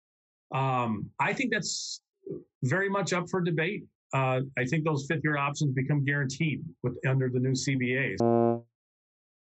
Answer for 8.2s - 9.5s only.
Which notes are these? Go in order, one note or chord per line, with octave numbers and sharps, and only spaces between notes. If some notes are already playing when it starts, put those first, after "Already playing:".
Already playing: A#2